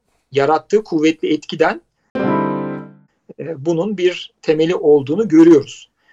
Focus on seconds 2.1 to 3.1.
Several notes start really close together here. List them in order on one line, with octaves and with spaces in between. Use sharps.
C4 G3 D3 E4 D#4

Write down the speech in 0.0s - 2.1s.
yarattığı kuvvetli etkiden